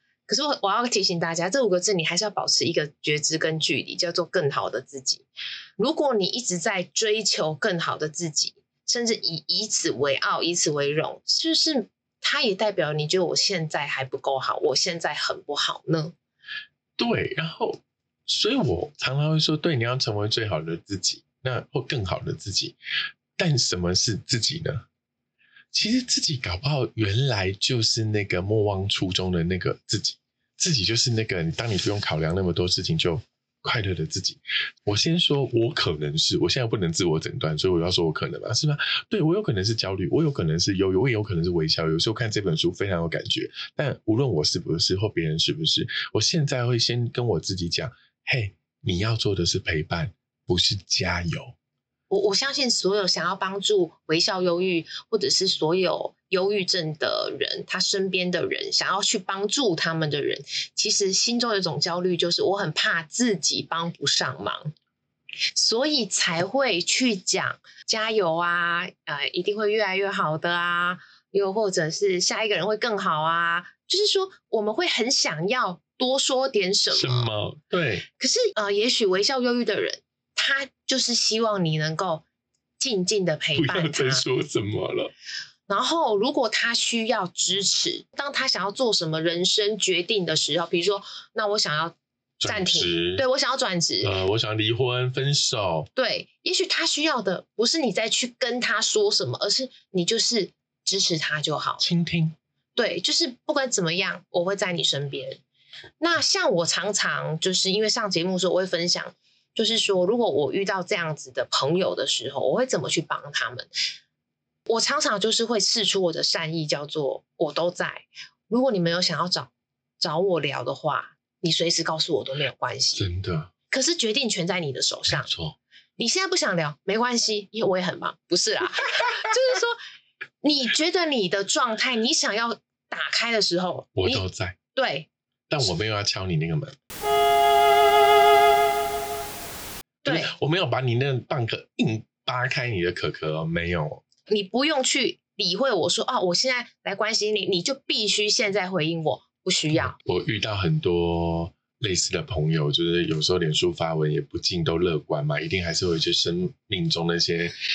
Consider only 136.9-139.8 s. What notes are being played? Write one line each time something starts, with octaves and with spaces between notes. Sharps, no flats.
G#4 F5